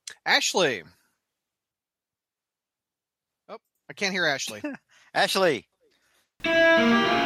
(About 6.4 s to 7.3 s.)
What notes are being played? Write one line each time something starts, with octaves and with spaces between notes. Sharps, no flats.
E4
A#3
G4
F4 G#4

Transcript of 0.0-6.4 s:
Ashley. Oh, I can't hear Ashley. Ashley.